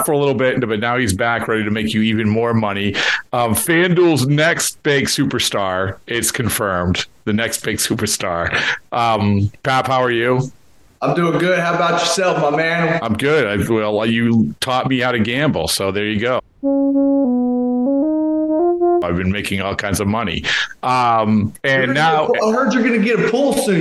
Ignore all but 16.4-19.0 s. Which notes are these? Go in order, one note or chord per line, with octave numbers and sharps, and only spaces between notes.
C#4
C#4
B3
C#4
D#4
D#4
F4
F4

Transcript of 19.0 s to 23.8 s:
I've been making all kinds of money. Um, and now I heard you're going to get a pool soon.